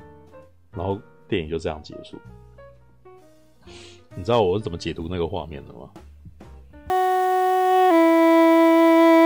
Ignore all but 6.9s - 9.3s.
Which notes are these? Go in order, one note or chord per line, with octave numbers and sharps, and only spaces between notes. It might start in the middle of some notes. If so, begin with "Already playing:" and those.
Already playing: F#4
E4